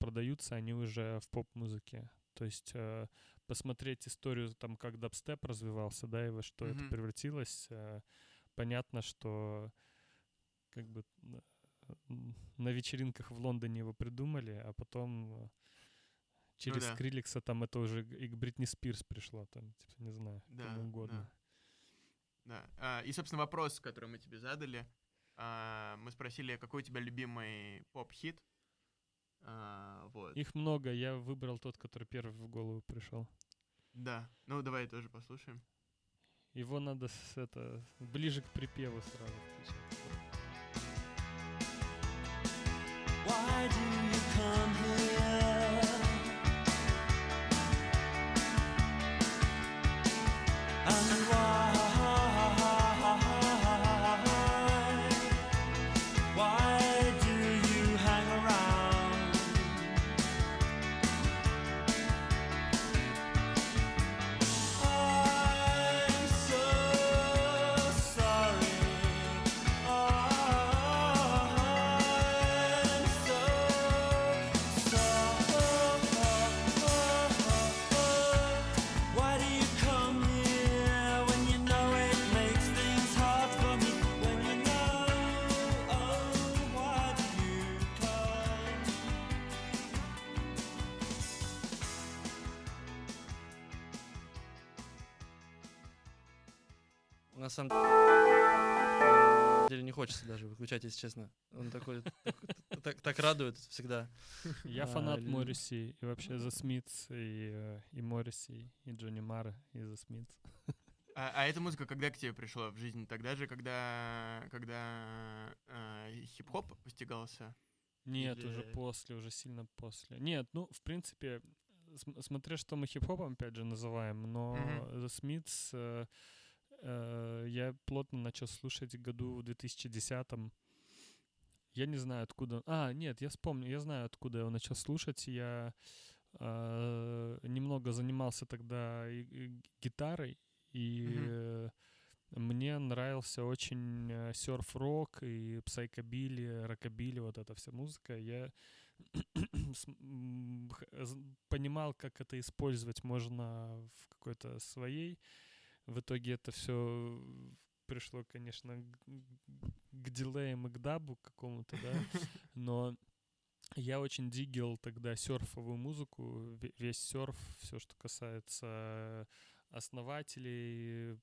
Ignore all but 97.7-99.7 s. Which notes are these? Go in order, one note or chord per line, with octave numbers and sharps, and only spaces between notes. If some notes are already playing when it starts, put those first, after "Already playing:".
Already playing: E3 A3 G4 B4
A4
E3 G4 B4
G4 A4
A3
G4 B4
B2 A4 D5